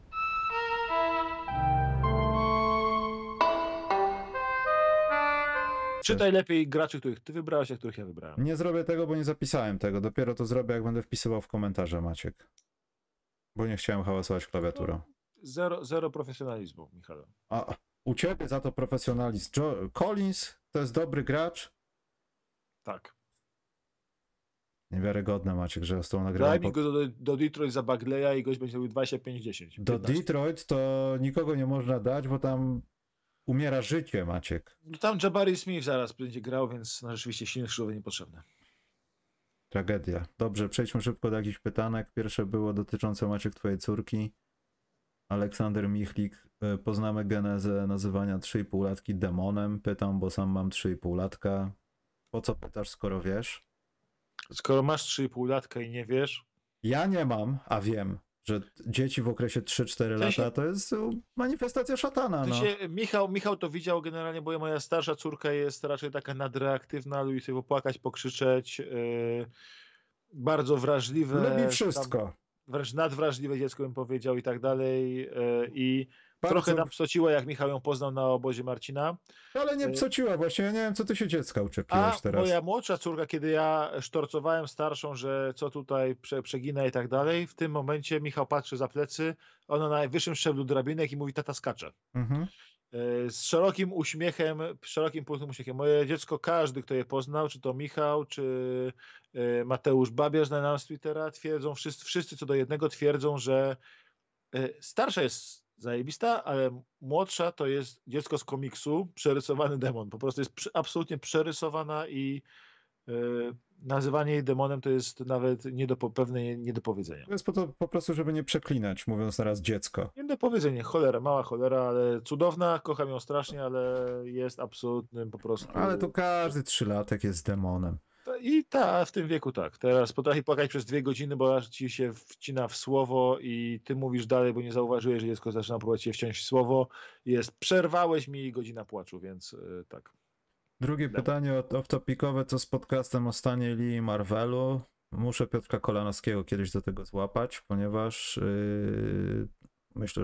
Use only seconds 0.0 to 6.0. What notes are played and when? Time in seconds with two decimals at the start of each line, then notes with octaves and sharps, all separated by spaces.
0.14 E6
0.52 A#4
0.89 E4
1.48 C2 A2 D#3 G5
2.03 A3 C6
2.36 C#6
3.41 E4
3.90 G3
4.35 C5
4.66 D#5
5.11 D4
5.55 C5